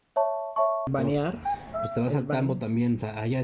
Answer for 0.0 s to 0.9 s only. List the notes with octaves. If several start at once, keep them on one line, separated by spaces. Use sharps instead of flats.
C#5 E5 A5 C#6
C#5 E5 A5 C#6